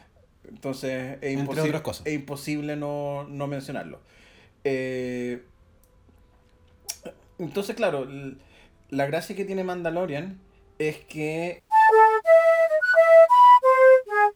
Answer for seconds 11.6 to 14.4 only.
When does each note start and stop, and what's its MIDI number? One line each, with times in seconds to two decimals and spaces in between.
11.72 11.88 81
11.91 12.17 69
12.25 12.65 76
12.68 12.77 75
12.82 12.95 90
12.96 13.24 76
13.29 13.55 83
13.64 13.95 72
14.08 14.24 68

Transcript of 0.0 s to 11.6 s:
Entonces es, Entre imposi- otras cosas. es imposible no, no mencionarlo. Eh, entonces, claro, la gracia que tiene Mandalorian es que